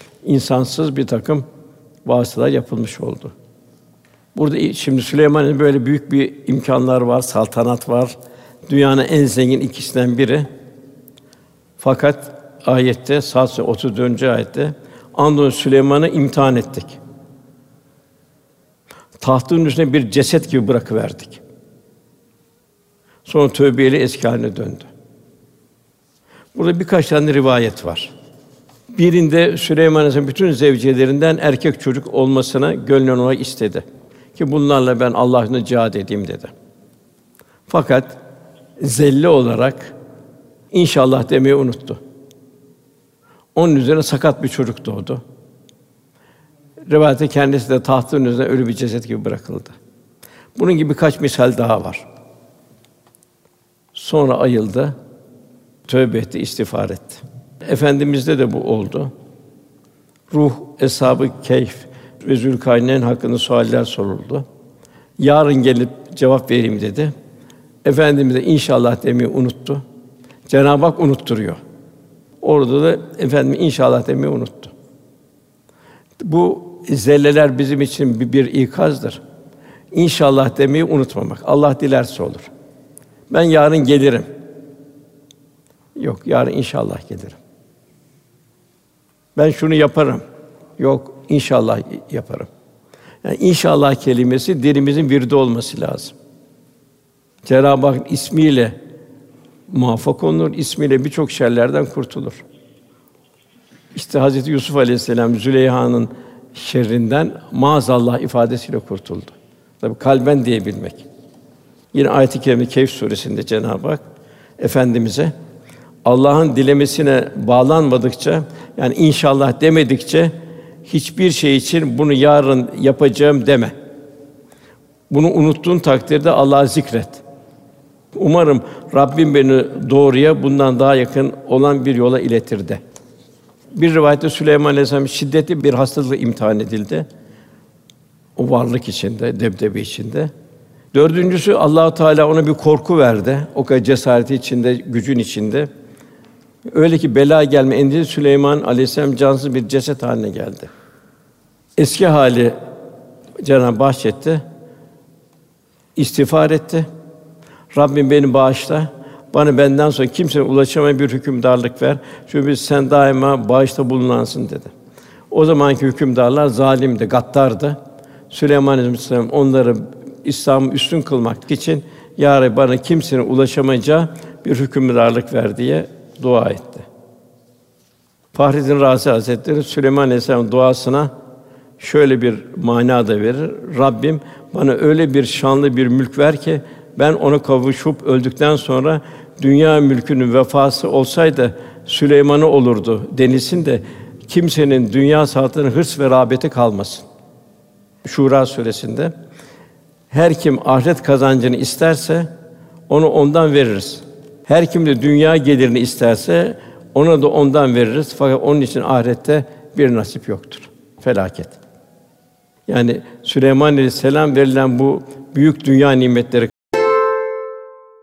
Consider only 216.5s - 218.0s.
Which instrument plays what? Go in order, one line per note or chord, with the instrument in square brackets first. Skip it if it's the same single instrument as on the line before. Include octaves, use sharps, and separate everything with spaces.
[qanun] A4 C5